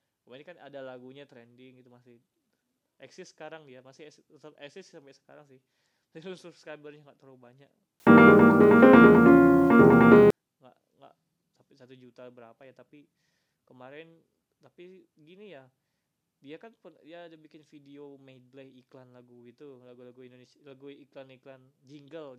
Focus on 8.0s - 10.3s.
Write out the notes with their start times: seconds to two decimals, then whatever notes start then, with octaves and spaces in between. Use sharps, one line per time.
8.07 G#2 E3 G3 A#3
8.18 A#3
8.28 G#3
8.39 A#3
8.50 A#3
8.61 G#3
8.71 A#3
8.82 G#3 C4
8.93 E2 C#3 F3 A#3
9.04 G#3
9.15 A#3
9.25 C#4 F4
9.70 A#3
9.79 E2 C3 F3 G#3
9.90 A#3
10.01 A#3
10.12 G#3